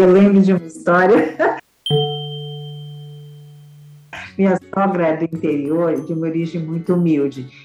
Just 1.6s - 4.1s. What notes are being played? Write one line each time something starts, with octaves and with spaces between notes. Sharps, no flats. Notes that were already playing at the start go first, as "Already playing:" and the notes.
D3 G7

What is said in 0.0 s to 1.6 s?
Eu lembro de uma história.